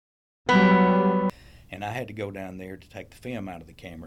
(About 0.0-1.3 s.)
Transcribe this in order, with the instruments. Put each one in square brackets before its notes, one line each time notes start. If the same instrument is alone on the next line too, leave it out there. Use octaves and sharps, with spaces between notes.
[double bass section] F#3 G3 [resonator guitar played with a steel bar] B3